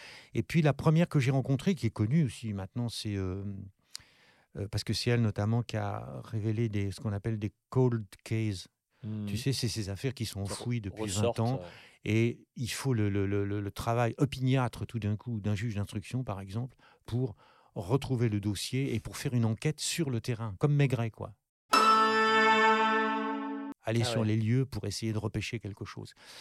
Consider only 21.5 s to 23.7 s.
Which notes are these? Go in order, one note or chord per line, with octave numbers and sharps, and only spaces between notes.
A3 C#4 A4 E6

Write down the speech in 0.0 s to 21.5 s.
Et puis la première que j'ai rencontrée, qui est connue aussi maintenant, c'est... euh, euh, parce que c'est elle notamment qui a révélé des, ce qu'on appelle des cold cases. Tu sais, c'est ces affaires qui sont enfouies depuis 20 Ressortent, ans. euh, Et il faut le- le- le travail opiniâtre tout d'un coup d'un juge d'instruction, par exemple, pour retrouver le dossier et pour faire une enquête sur le terrain, comme Maigret, quoi.